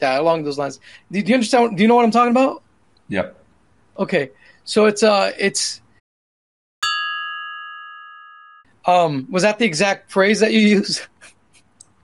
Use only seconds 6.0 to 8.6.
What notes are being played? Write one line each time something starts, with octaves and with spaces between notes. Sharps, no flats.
D#6 E6 G#6 F7 F#7